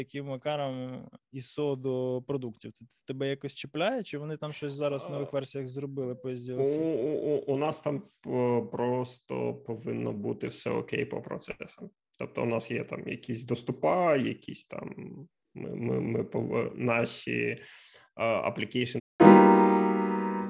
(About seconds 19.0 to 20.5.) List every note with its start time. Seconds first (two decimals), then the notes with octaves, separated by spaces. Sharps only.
19.20 F#3 G3 A#3 B3 D#4 F4